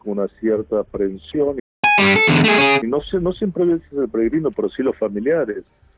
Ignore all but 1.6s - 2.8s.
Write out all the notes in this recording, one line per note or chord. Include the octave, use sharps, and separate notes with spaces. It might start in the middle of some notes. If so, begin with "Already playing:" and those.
G#5
G2 G3
A4
E2 D3
A3 G#4
C#4 G#4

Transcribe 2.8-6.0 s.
y no sé, no siempre es el peregrino, pero sí los familiares.